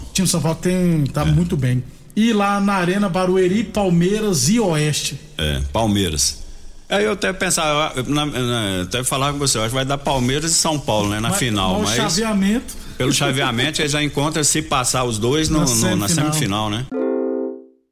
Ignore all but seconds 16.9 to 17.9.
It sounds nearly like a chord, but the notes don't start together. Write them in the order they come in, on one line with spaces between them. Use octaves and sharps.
C4 A4 C5 E4 G4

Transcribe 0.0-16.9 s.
O time de São Paulo tem, tá É. muito bem. E lá na Arena Barueri, Palmeiras e Oeste. É, Palmeiras. Aí eu até pensava, na- na- até falar com você, eu acho que vai dar Palmeiras e São Paulo, né? Na Mas- final, mas mas chaveamento. pelo chaveamento ele já encontra se passar os dois no- no- na, semifinal, né?